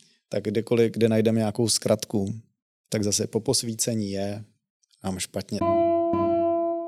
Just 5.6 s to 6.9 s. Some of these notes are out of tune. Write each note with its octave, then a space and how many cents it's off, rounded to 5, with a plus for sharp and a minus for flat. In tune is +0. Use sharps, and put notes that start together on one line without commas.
E4 +40
E4 +40